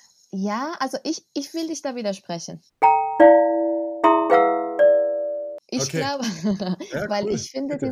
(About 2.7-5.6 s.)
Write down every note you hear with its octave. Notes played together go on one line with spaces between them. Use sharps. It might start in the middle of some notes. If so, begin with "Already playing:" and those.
A4 G5 A#5
E4 D5 F5
E4 G#4 E5 A#5 C6 D#6
G#4 B4 F5 F#5 E6
D5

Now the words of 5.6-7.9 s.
Ich Okay. glaube, Ja, weil cool. ich finde Bitte.